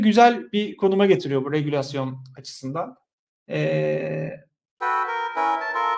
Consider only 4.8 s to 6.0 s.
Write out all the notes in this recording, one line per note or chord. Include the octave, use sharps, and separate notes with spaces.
F#4 A4 B4 G5
A#4
C#4 E4 A#4 B4
A5
F4 A4 A#4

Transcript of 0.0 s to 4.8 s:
güzel bir konuma getiriyor bu regülasyon açısından. Ee,